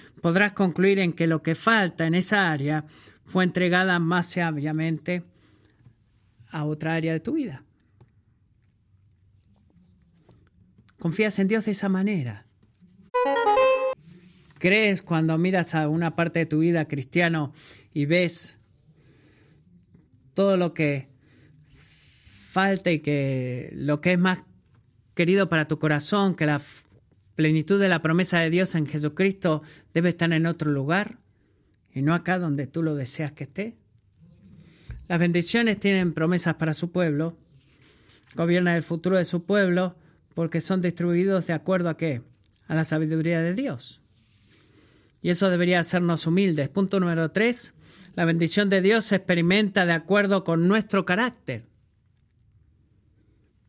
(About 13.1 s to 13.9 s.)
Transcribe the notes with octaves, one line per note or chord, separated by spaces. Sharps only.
B4
C#4
A#4
G#4
C5